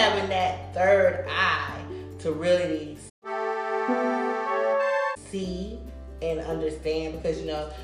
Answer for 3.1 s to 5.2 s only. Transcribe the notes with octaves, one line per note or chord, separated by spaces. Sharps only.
A3 G4 A4
B3
C#5
C5 A5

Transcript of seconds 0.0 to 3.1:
having that third eye to really